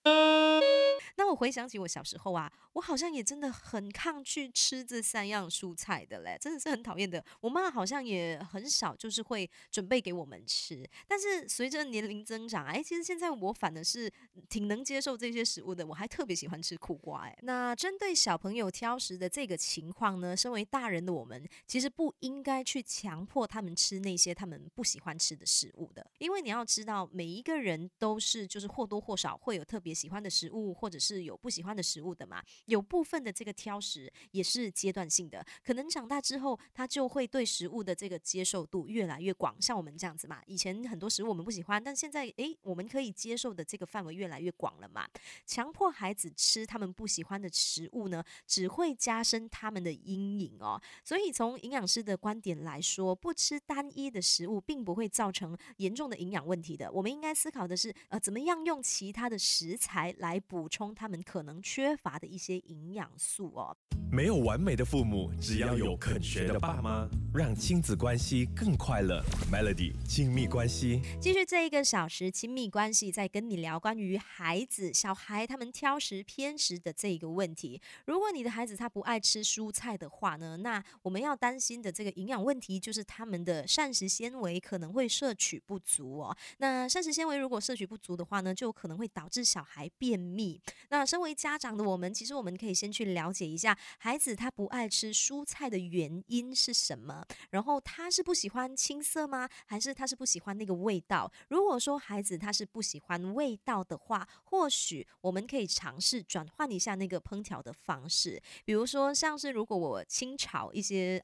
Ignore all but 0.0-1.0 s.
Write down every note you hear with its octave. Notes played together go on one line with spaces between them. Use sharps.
D#4
C#5